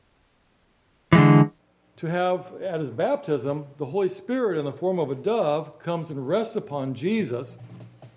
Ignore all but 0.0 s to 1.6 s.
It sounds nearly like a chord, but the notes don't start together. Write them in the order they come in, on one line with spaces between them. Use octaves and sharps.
E3 G#3 D3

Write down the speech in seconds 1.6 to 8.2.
to have, at his baptism, the Holy Spirit in the form of a dove comes and rests upon Jesus.